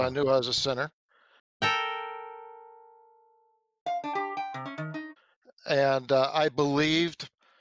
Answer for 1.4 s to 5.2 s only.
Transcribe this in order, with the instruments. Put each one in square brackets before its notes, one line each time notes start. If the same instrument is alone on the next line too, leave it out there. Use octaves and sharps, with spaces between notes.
[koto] A4 A#4 G5
[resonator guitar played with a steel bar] F5
D4
G4
G5
C3
C#4
D#3
D#4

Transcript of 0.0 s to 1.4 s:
I knew I was a sinner,